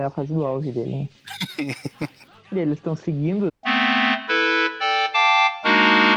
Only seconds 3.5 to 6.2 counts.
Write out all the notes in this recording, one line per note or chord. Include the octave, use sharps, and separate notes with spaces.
A3 B3 C4
E4 A4 B4
A4 D5 G5
F5 G5 A5 D6
G#3 A#3 D4 D#4 F#4 A#4